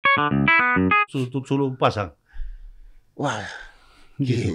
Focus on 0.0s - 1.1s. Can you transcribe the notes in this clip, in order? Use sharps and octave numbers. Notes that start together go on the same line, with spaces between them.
C#5
D3
C#2
E4
B3
F#2
G#4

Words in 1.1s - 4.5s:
sulu pasang. Wah, Gitu.